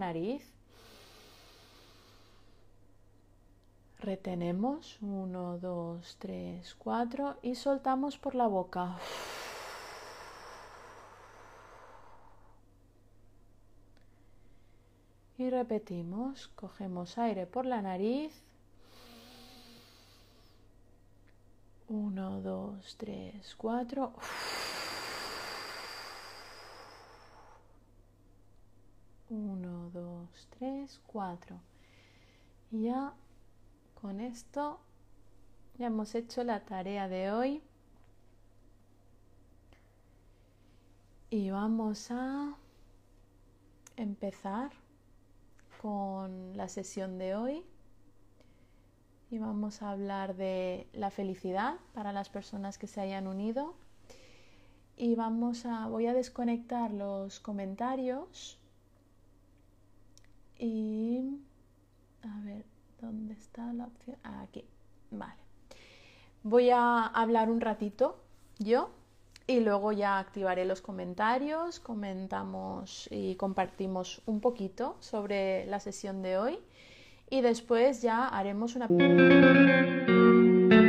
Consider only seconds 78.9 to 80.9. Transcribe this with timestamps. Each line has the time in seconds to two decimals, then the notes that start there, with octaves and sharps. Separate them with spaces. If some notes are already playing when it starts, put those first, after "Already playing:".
Already playing: F3
79.00 C#4
79.18 C4
79.30 C#4
79.42 C4
79.54 C#4
79.67 C4
80.08 F#3 A#3
80.71 A3